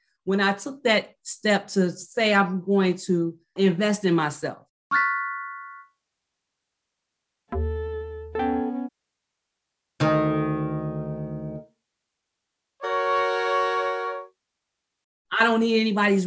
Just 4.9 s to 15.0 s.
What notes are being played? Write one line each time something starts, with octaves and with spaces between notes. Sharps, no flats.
C#6 F6 F#6 A6 B6
D#2 A4
B3 C#4 A4 G5
D2 D#3
F#4 A#4 C#5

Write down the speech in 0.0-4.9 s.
when I took that step to say I'm going to invest in myself.